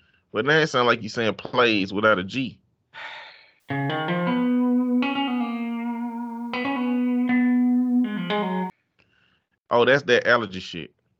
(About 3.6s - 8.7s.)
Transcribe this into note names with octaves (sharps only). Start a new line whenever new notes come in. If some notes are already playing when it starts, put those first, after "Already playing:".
C#3
D#3
F3
B3
C#4
C#4
B3
A#3
B3
C#4
B3
B3
G#3
F3
G#3
F#3